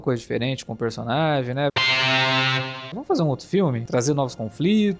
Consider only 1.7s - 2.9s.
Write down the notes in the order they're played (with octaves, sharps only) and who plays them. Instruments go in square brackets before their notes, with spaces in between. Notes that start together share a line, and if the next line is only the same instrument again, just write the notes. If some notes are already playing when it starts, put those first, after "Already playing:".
[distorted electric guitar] C3 C6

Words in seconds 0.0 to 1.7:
coisa diferente com o personagem, né?